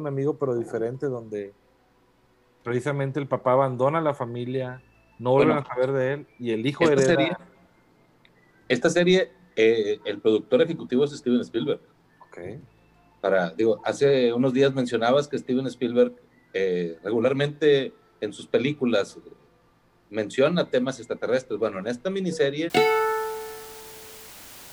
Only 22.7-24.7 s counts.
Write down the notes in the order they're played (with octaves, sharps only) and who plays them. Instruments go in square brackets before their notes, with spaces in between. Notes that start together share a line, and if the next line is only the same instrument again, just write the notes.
[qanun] A4 F#5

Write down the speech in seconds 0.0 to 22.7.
un amigo, pero diferente, donde precisamente el papá abandona a la familia, no vuelven Bueno, a saber de él, y el hijo esta hereda. serie- Esta serie, eh, el productor ejecutivo es Steven Spielberg. Ok. Para, digo, hace unos días mencionabas que Steven Spielberg eh, regularmente en sus películas eh, menciona temas extraterrestres. Bueno, en esta miniserie,